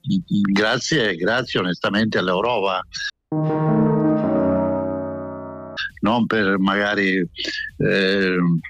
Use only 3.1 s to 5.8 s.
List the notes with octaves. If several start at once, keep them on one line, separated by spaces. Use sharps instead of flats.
D#3
D#3
A3
D#4
D#4
F#2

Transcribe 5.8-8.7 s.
non per magari eh,